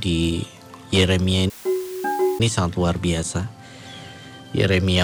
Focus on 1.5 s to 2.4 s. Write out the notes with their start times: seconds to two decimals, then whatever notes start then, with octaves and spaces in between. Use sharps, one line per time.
1.65 F#4
2.04 D4
2.19 F#4